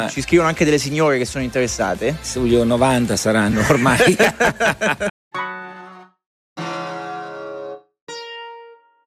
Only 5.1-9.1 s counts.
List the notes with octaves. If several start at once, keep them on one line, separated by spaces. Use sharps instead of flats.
F#3 A5 B5 C#6 D#6 A#6 C#7
G#2 C#3 E3
A#4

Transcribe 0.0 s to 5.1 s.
ci scrivono anche delle signore che sono interessate. Sugli 90 saranno ormai.